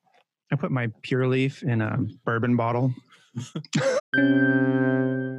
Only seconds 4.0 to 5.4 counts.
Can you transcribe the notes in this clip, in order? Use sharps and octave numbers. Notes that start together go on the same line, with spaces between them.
C3 C#4 G6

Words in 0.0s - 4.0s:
I put my Pure Leaf in a bourbon bottle,